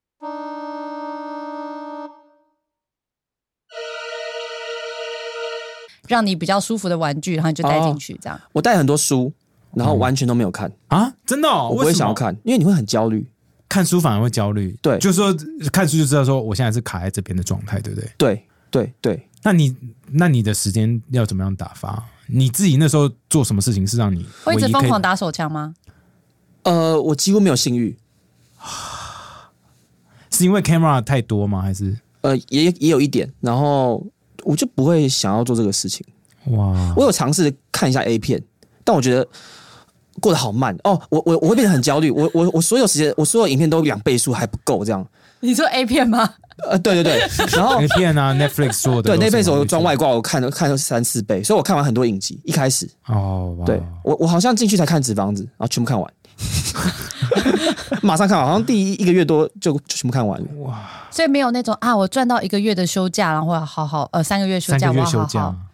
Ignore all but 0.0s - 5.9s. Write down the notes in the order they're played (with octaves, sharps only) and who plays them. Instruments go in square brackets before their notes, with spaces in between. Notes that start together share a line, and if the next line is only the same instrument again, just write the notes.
[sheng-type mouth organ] D4 D#4
[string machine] A#4 D#5 E5 F6 F#6